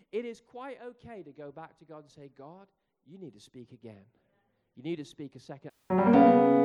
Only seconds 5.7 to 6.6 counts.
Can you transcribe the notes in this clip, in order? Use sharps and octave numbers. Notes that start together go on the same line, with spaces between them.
F#3
G3
A#3
C#3 B3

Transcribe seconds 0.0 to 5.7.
It is quite okay to go back to God and say, God, you need to speak again. You need to speak a second.